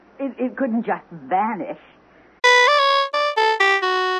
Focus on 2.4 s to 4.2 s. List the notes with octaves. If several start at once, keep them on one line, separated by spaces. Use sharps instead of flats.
B4
D5
C#5
D5
A4
G4
F#4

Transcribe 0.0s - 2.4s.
It, it couldn't just vanish.